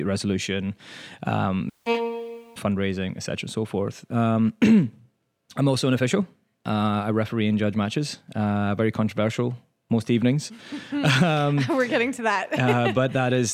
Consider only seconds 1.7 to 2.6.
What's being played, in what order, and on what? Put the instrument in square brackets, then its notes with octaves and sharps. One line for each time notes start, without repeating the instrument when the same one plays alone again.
[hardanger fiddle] A#3